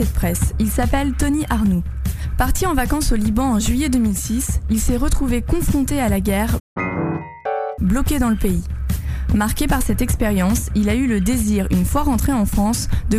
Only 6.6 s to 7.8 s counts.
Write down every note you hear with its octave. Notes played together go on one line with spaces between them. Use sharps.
A#1 F#2 D#6 B6 C7 D#7
E2 G2 D3 E3
A#5
A4 C#5 D5 F#5 G5